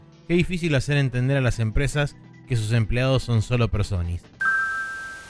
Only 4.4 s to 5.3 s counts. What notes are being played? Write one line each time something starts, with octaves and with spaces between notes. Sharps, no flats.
E6 G6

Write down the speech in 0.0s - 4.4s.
Qué difícil hacer entender a las empresas que sus empleados son solo personas.